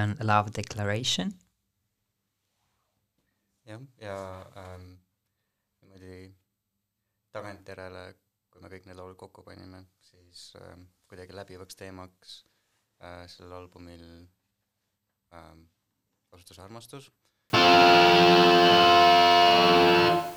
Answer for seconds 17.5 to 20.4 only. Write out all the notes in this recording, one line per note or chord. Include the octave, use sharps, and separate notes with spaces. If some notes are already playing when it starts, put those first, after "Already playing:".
F4 A4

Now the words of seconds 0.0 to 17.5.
on Love Declaration. Jah, ja ähm, niimoodi tagantjärele, kui me kõik need laulud kokku panime, siis ähm, kuidagi läbivaks teemaks äh, sellel albumil ähm, osutus armastus